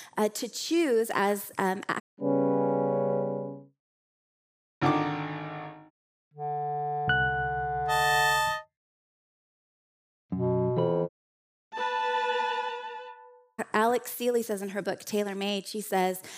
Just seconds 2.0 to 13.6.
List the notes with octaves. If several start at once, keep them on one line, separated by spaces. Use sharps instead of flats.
C#3 G3 B3 C#4 B4
G#1 D3 D#3 D6
D3
C2 F#6
D#5 A5
F#2 B2
F2 E3 B3 B5
B4 A5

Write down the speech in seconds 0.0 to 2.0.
uh, to choose, as um,